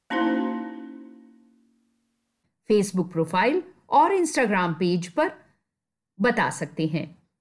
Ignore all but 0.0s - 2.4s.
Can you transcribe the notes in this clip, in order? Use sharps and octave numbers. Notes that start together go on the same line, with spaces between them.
A#3 C#4 D#4 E4 F#4 C5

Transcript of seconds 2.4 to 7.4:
फेसबुक प्रोफ़ाइल और इंस्टाग्राम पेज पर बता सकते हैं।